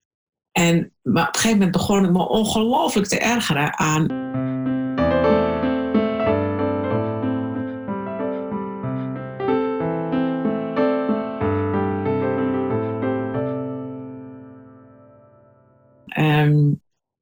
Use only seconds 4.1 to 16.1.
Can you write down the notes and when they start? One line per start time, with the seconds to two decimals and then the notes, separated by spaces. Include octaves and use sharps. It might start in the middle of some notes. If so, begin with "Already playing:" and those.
Already playing: C3 C4 G4
4.34 C3
4.66 C4
4.98 E2 D5
5.11 C5
5.24 A4 D5
5.30 A3
5.63 C4
5.94 A3
6.20 E5
6.26 G2 A4 D5
6.59 C4 A4 D5
6.84 C5
6.90 A2 A4 D5
7.23 C4
7.55 C4
7.88 G3
8.06 E5
8.19 C4 A4 D5
8.51 G3
8.83 C3
9.16 C4
9.40 G4
9.48 C4 A4
9.80 E3
10.12 C4
10.45 A3
10.76 C4 A4 D5
11.09 A3
11.41 G2 A4
11.73 G3 G4
12.05 C3 A4
12.21 G4 C5
12.38 C4 A4
12.54 G4
12.70 A2 A4
13.02 C4 G4 C5
13.34 C3 A4 D5